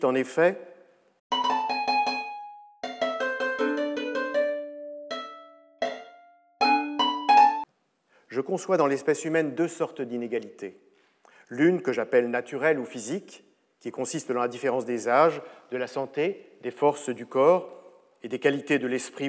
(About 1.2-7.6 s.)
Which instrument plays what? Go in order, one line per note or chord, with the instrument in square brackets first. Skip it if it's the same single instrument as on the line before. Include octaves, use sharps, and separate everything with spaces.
[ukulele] B5
B5
A5
G#5
G#5
G#5
F5
E5
C5
C5
D4 A4 C5
D5
B4
C5
D5
E5
E5
F5
A4 G#5
D4
B5
G#5
A5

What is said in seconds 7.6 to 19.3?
Je conçois dans l'espèce humaine deux sortes d'inégalités. L'une que j'appelle naturelle ou physique, qui consiste dans la différence des âges, de la santé, des forces du corps et des qualités de l'esprit